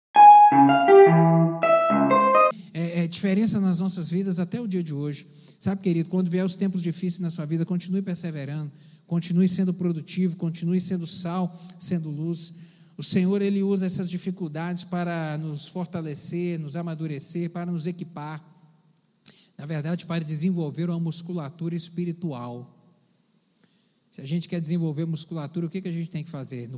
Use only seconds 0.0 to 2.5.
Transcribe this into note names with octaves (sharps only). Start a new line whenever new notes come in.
G#5
C#3
F5
G4
E3
E5
C#2
C5
D#5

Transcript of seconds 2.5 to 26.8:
é, é, diferença nas nossas vidas até o dia de hoje. Sabe, querido, quando vier os tempos difíceis na sua vida, continue perseverando, continue sendo produtivo, continue sendo sal, sendo luz. O Senhor, Ele usa essas dificuldades para nos fortalecer, nos amadurecer, para nos equipar na verdade, para desenvolver uma musculatura espiritual. Se a gente quer desenvolver musculatura, o que, que a gente tem que fazer no